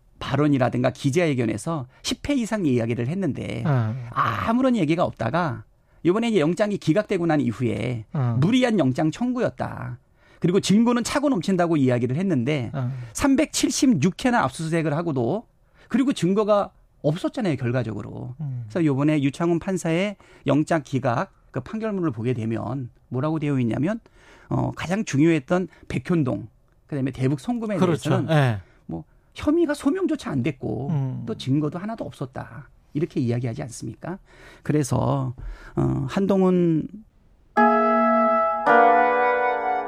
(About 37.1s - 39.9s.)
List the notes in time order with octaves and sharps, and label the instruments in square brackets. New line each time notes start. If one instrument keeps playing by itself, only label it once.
[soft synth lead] A#3 [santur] G#4 [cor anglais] E5
[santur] A#3 D4 [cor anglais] B4 [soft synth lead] F#5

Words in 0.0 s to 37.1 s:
발언이라든가 기자회견에서 10회 이상 이야기를 했는데, 아무런 얘기가 없다가, 이번에 이제 영장이 기각되고 난 이후에 어. 무리한 영장 청구였다. 그리고 증거는 차고 넘친다고 이야기를 했는데 어. 376회나 압수수색을 하고도 그리고 증거가 없었잖아요 결과적으로. 음. 그래서 요번에 유창훈 판사의 영장 기각 그 판결문을 보게 되면 뭐라고 되어 있냐면 어 가장 중요했던 백현동 그다음에 대북 송금에 그렇죠. 대해서는 네. 뭐 혐의가 소명조차 안 됐고 음. 또 증거도 하나도 없었다. 이렇게 이야기하지 않습니까? 그래서 어 한동훈